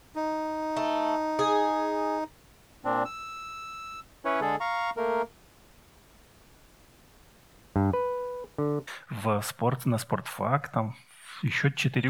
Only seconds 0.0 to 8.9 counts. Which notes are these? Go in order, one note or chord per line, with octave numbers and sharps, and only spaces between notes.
D#4
A3
G#4
A#2 C4 D4
E6
C#4 E4 B4 C#5
D3 G#3 G#4 A4
F5 A#5 C#6
A3 A#3 A#4
G2
B4
D3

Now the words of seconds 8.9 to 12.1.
в спорт, на спортфак, там еще 4